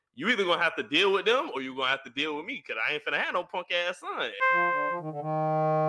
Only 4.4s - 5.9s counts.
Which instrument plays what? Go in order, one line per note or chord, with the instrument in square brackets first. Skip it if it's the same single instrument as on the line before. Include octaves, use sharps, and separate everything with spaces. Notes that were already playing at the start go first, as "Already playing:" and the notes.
Already playing: [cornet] C5
[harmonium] F3
D3
F3
D#3
D3
D#3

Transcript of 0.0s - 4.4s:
you either gonna have to deal with them or you gonna have to deal with me because I ain't finna have no punk ass son.